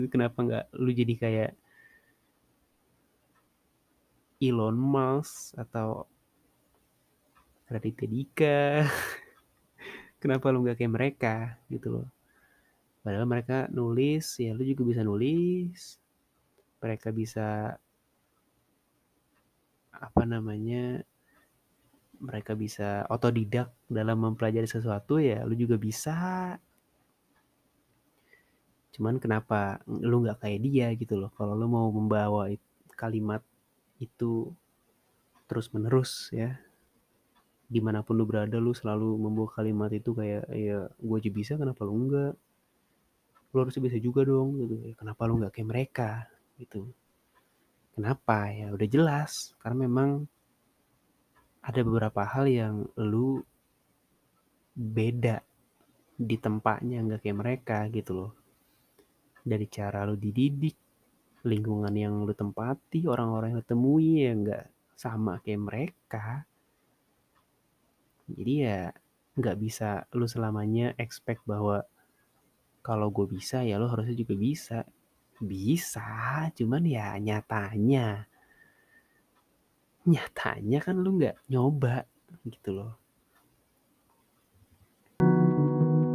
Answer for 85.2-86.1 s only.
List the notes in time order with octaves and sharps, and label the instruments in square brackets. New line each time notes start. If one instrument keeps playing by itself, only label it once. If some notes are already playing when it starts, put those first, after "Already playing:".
Already playing: [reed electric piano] D3 F3 [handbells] B3 D#4 F#4 B4
[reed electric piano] D3
D3
D#3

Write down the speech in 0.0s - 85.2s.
Kenapa nggak lu jadi kayak Elon Musk atau Raditya Dika? Kenapa lu nggak kayak mereka gitu loh? Padahal mereka nulis ya lu juga bisa nulis mereka bisa apa namanya mereka bisa otodidak dalam mempelajari sesuatu ya lu juga bisa. Cuman kenapa lu nggak kayak dia gitu loh? Kalau lu mau membawa kalimat itu terus menerus ya. Di mana pun lu berada lu selalu membawa kalimat itu kayak ya gue aja bisa kenapa lu enggak lu harusnya bisa juga dong gitu. Ya, kenapa lu nggak kayak mereka gitu. Kenapa? Ya udah jelas. Karena memang ada beberapa hal yang lu beda di tempatnya nggak kayak mereka gitu loh. Dari cara lu dididik lingkungan yang lu tempati orang-orang yang lu temui ya nggak sama kayak mereka. Jadi ya nggak bisa lu selamanya expect bahwa kalau gue bisa ya lo harusnya juga bisa bisa cuman ya nyatanya. Nyatanya kan lu nggak nyoba gitu loh.